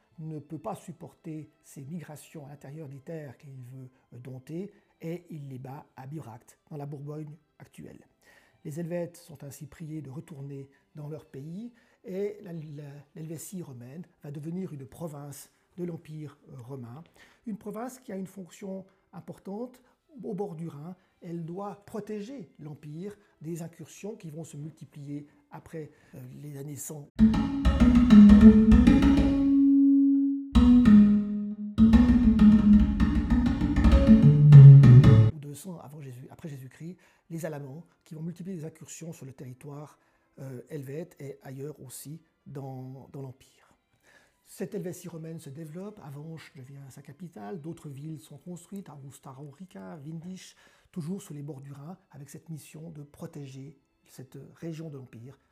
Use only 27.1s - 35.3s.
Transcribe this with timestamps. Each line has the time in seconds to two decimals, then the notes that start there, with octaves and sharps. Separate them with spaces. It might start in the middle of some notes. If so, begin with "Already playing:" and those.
27.19 A3
27.34 C#4
27.65 C#4
27.80 B3
27.95 B3
28.10 G#3
28.29 B3
28.41 A3
28.71 B3
28.87 C#4
29.02 D4
29.17 C#4
30.55 B3
30.85 G#3
31.78 A3
31.93 B3
32.08 B3
32.23 A3
32.39 G#3
32.52 A3
32.59 G#3
32.73 D4
32.79 C#4
33.00 D4
33.15 C#4
33.30 B3
33.46 C#4
33.61 D4
33.76 C#4
33.84 D4
33.92 C#4
34.07 A3
34.22 D3
34.52 C#3
34.83 B2
35.04 A2